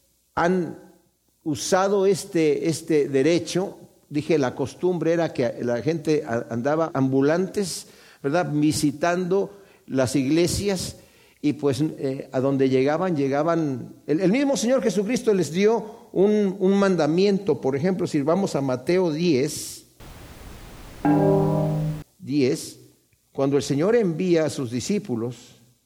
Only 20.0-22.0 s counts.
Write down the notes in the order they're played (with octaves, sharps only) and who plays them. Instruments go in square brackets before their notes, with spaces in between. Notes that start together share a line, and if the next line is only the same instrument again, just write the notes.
[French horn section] G#2 G3 [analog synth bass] D#3 [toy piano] D4